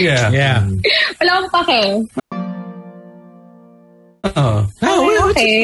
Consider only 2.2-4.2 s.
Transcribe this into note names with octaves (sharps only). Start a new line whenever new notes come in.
F3 F#3 A#3 D5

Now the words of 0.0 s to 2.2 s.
Yeah. Yeah. Wala akong pake.